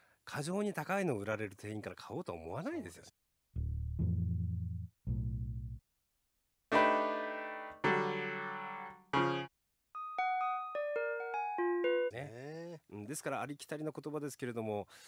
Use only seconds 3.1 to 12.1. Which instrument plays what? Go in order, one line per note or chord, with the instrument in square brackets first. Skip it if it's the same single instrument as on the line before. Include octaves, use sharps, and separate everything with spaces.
[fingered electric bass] D1
F2 A2 E3
B1 A2
[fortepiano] A3 D4 D#4 G4 B4
D3 F#3 G3
C#3 F3
[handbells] D#6
F#5
D#6
D5
A#4
F#5
G#5
F4
B4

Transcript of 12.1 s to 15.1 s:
ですね。ですからありきたりな言葉ですけれども、